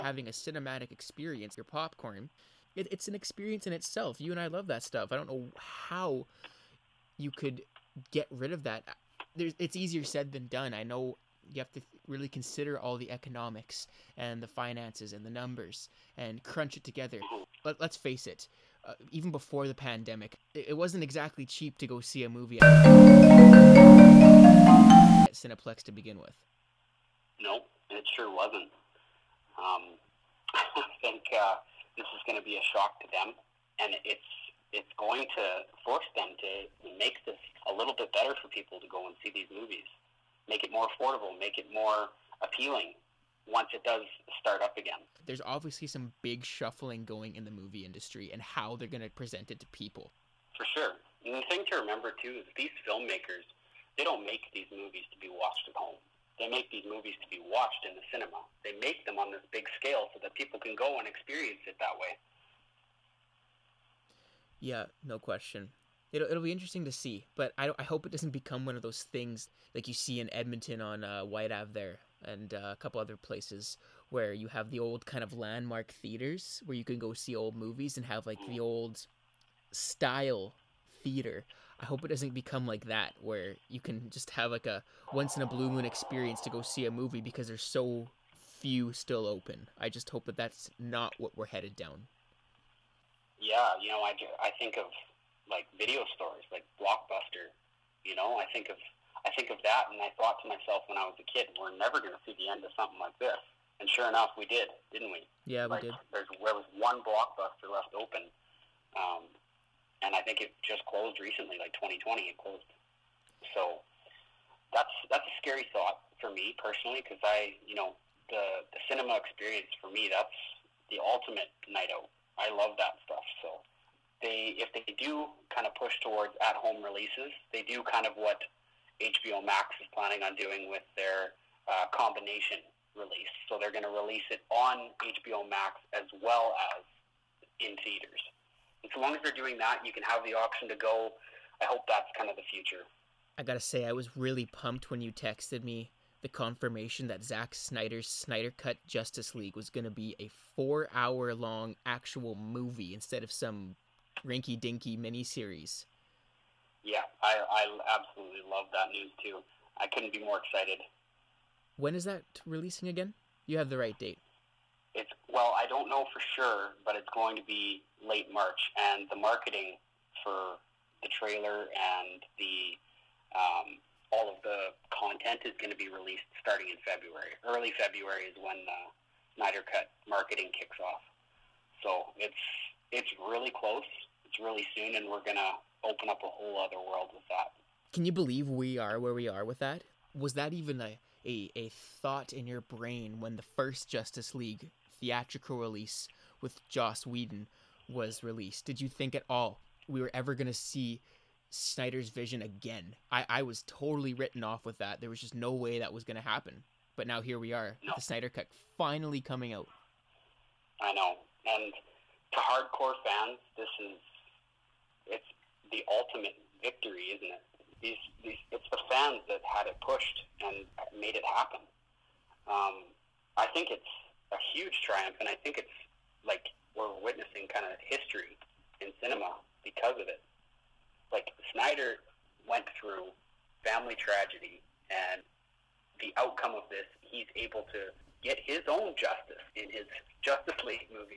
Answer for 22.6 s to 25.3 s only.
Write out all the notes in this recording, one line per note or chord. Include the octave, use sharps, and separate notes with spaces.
D#3 D5
G3 A#3 D4 C5
D#3 C#5
D#5
G3 A#3 D4
B4
D#3 C5
G3 A#3 D4 C#5
D#3 D5
G3 A#3 D4 D#5
F3 F5
A3 C4 D#4 F#5
F3 G5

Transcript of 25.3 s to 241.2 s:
at Cineplex to begin with. No, it sure wasn't. Um, I think uh, this is going to be a shock to them, and it's it's going to force them to make this a little bit better for people to go and see these movies. Make it more affordable, make it more appealing once it does start up again. There's obviously some big shuffling going in the movie industry and how they're going to present it to people. For sure. And the thing to remember too is these filmmakers, they don't make these movies to be watched at home. They make these movies to be watched in the cinema. They make them on this big scale so that people can go and experience it that way. Yeah, no question. It'll, it'll be interesting to see, but I, I hope it doesn't become one of those things like you see in Edmonton on uh, Whyte Ave there and uh, a couple other places where you have the old kind of landmark theaters where you can go see old movies and have like the old style theater. I hope it doesn't become like that where you can just have like a once in a blue moon experience to go see a movie because there's so few still open. I just hope that that's not what we're headed down. Yeah, you know, I, I think of like video stores, like Blockbuster. You know, I think of I think of that, and I thought to myself when I was a kid, we're never going to see the end of something like this. And sure enough, we did, didn't we? Yeah, we like, did. There's there was one Blockbuster left open, um, and I think it just closed recently, like 2020, it closed. So that's that's a scary thought for me personally, because I, you know, the the cinema experience for me, that's the ultimate night out. I love that stuff. So they, if they do kind of push towards at-home releases, they do kind of what HBO Max is planning on doing with their uh, combination release. So they're going to release it on HBO Max as well as in theaters. And so long as they're doing that, you can have the option to go. I hope that's kind of the future. I gotta say, I was really pumped when you texted me the confirmation that Zack Snyder's Snyder Cut Justice League was gonna be a four-hour long actual movie instead of some rinky-dinky miniseries. I, I absolutely love that news too. I couldn't be more excited. When is that releasing again? You have the right date. It's well, I don't know for sure, but it's going to be late March, and the marketing for the trailer and the um, all of the content is going to be released starting in February. Early February is when the Snyder Cut marketing kicks off. So it's it's really close. It's really soon, and we're gonna open up a whole other world with that. Can you believe we are where we are with that? Was that even a, a, a thought in your brain when the first Justice League theatrical release with Joss Whedon was released? Did you think at all we were ever going to see Snyder's vision again? I, I was totally written off with that. There was just no way that was going to happen. But now here we are, No. the Snyder Cut finally coming out. I know. And to hardcore fans, this is the ultimate victory, isn't it? These, these it's the fans that had it pushed and made it happen. Um, I think it's a huge triumph, and I think it's like we're witnessing kind of history in cinema because of it. Like Snyder went through family tragedy, and the outcome of this, he's able to get his own justice in his Justice League movie.